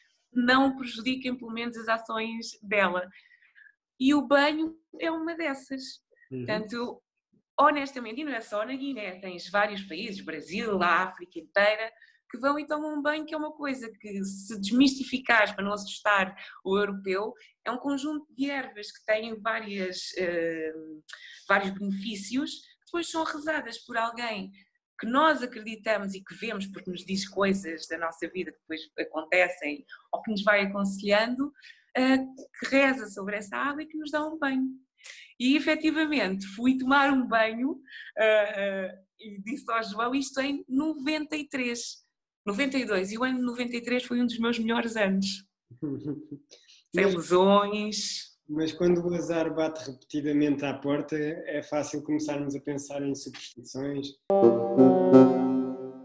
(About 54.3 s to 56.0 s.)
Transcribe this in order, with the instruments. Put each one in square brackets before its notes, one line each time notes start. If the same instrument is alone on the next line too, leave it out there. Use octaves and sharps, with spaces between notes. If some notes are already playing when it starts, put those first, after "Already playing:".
Already playing: [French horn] G3
[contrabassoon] A#2
[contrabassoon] C3 [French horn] F#3
[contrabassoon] C3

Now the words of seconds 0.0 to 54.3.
não prejudiquem pelo menos as ações dela e o banho é uma dessas. Uhum. Portanto, honestamente, e não é só na Guiné, tens vários países, Brasil, a África inteira, que vão e tomam um banho, que é uma coisa que, se desmistificares para não assustar o europeu, é um conjunto de ervas que têm várias, uh, vários benefícios, que depois são rezadas por alguém que nós acreditamos e que vemos porque nos diz coisas da nossa vida que depois acontecem ou que nos vai aconselhando, que reza sobre essa água e que nos dá um banho. E efetivamente fui tomar um banho uh, e disse ao João isto em 93, 92, e o ano de 93 foi um dos meus melhores anos. Sem lesões. Mas quando o azar bate repetidamente à porta, é fácil começarmos a pensar em superstições.